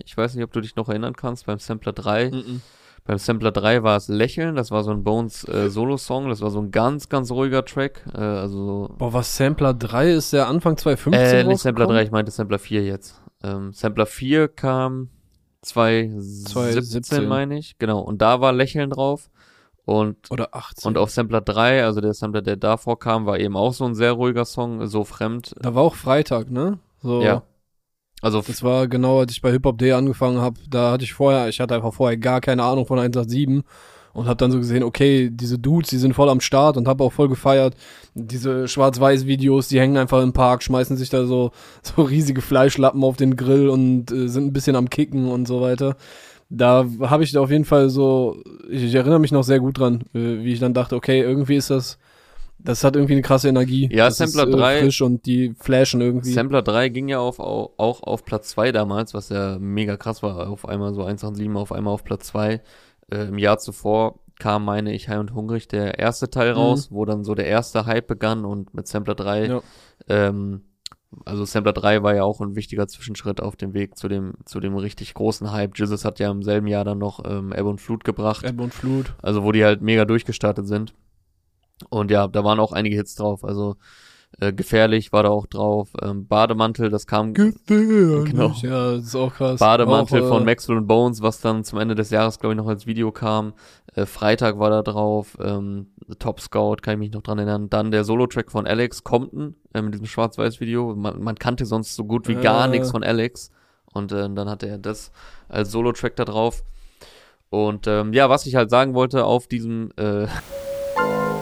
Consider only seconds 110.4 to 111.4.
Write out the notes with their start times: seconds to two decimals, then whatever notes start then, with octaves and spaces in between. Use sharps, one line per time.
110.51 C#5
110.96 G#1 B4 A5 C6 F6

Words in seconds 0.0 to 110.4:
Ich weiß nicht, ob du dich noch erinnern kannst, beim Sampler 3. Mm -mm beim Sampler 3 war es Lächeln, das war so ein Bones äh, Solo-Song, das war so ein ganz, ganz ruhiger Track. Äh, also Boah, was Sampler 3 ist der Anfang 2015? Äh, nicht Sampler 3, ich meinte Sampler 4 jetzt. Ähm, Sampler 4 kam 2017, meine ich. Genau, und da war Lächeln drauf. Und, Oder 18. Und auf Sampler 3, also der Sampler, der davor kam, war eben auch so ein sehr ruhiger Song, so fremd. Da war auch Freitag, ne? So. Ja. Also das war genau, als ich bei Hip Hop Day angefangen habe, da hatte ich vorher, ich hatte einfach vorher gar keine Ahnung von 187 und habe dann so gesehen, okay, diese Dudes, die sind voll am Start und habe auch voll gefeiert. Diese Schwarz-Weiß-Videos, die hängen einfach im Park, schmeißen sich da so so riesige Fleischlappen auf den Grill und äh, sind ein bisschen am Kicken und so weiter. Da habe ich auf jeden Fall so, ich, ich erinnere mich noch sehr gut dran, äh, wie ich dann dachte, okay, irgendwie ist das das hat irgendwie eine krasse Energie. Ja, das Sampler ist, äh, 3. Frisch und die flashen irgendwie. Sampler 3 ging ja auf, auch auf Platz 2 damals, was ja mega krass war. Auf einmal so 187, auf einmal auf Platz 2. Äh, Im Jahr zuvor kam, meine ich, High und Hungrig, der erste Teil mhm. raus, wo dann so der erste Hype begann und mit Sampler 3, ja. ähm, also Sampler 3 war ja auch ein wichtiger Zwischenschritt auf dem Weg zu dem, zu dem richtig großen Hype. Jesus hat ja im selben Jahr dann noch ähm, Ebbe und Flut gebracht. Ebbe und Flut. Also wo die halt mega durchgestartet sind. Und ja, da waren auch einige Hits drauf. Also äh, gefährlich war da auch drauf. Ähm, Bademantel, das kam. Gefährlich. Genau. Ja, das ist auch krass. Bademantel auch, von äh, Maxwell und Bones, was dann zum Ende des Jahres, glaube ich, noch als Video kam. Äh, Freitag war da drauf. Ähm, Top Scout, kann ich mich noch dran erinnern. Dann der Solo-Track von Alex Compton äh, mit diesem Schwarz-Weiß-Video. Man, man kannte sonst so gut wie gar nichts von Alex. Und äh, dann hatte er das als Solo-Track da drauf. Und ähm, ja, was ich halt sagen wollte auf diesem, äh,